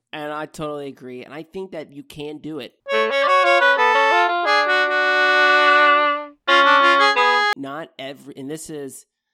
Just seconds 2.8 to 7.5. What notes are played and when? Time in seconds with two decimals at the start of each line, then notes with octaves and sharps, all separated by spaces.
2.88 A3 C#5
3.10 C#4 C#5
3.23 D5
3.27 F#4 C#5
3.44 F4 C#5
3.61 C#4 B4
3.78 B3 A4
3.95 C#4
4.12 F4
4.29 F4
4.45 D4 G#4
4.68 F#4
4.90 F#4
6.48 C#4 F4
6.65 D4
6.82 F4
6.99 G#4
7.16 B3 G#4